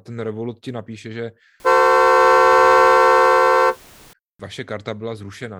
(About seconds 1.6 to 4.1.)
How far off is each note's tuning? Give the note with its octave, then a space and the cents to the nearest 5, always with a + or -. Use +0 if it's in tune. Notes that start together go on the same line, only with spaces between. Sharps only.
F#4 +0 A4 +40 C5 -25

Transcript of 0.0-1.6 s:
ten Revolut ti napíše, že